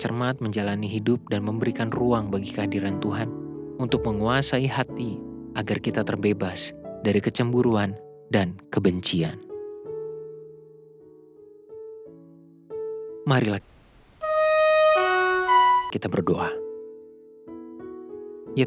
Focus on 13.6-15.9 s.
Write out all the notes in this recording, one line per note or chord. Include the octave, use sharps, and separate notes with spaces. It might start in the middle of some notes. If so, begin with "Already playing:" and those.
D#5
F#4
B5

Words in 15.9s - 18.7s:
kita berdoa. Ya